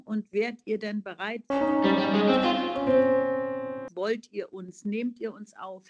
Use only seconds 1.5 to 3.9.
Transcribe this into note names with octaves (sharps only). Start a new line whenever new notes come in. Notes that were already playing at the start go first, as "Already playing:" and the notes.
Already playing: C#4
D#4
G3 C#4
G3
G#3
C4
F4
C#4
C4